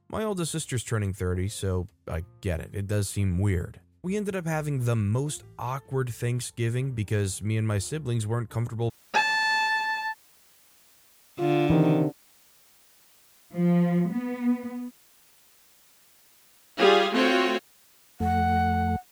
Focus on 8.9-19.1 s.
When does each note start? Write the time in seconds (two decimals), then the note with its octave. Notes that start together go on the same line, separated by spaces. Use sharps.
9.14 A5
11.39 D3 F4
11.70 C3 D#3 E3
13.54 F3
14.11 B3
16.78 G3 F4 G#4
17.13 A3 C4 F4 F#4 C#5 G5
18.20 F2 A3 F#5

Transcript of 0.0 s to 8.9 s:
My oldest sister's turning 30, so I get it, it does seem weird. We ended up having the most awkward Thanksgiving because me and my siblings weren't comfortable